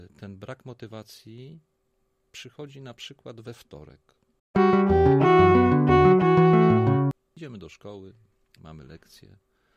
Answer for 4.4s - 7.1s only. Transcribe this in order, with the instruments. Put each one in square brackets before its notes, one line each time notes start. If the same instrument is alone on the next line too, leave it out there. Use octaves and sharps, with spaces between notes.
[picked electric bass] G3 [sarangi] F#4
[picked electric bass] G3
[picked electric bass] E2 [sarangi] G4
[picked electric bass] C#3
[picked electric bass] E3 [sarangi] F#4
[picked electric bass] F#2
B3
D3
[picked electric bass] E2 [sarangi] F#4
[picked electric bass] F#3
[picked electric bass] E3 [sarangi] F#4
[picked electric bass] E3
A3
A2
C#3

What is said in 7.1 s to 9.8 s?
Idziemy do szkoły, mamy lekcje,